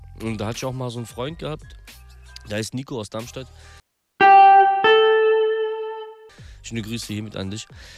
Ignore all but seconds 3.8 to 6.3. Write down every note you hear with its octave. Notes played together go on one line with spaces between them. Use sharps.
G4
A4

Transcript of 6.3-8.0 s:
Schöne Grüße hiermit an dich.